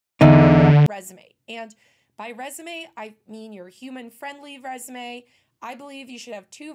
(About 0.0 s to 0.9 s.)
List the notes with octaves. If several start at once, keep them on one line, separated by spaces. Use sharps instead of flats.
E2 D3 D#4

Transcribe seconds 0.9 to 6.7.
resume. And by resume, I mean your human friendly resume. I believe you should have two